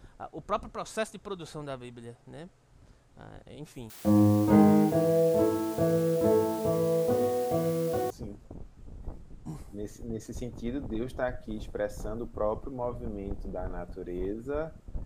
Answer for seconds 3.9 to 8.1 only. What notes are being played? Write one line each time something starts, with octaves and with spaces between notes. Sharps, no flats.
G#2
D#3 G#3 D#4
E3
A3 E4
E3
A3 E4
E3
B3 F#4
E3
F#4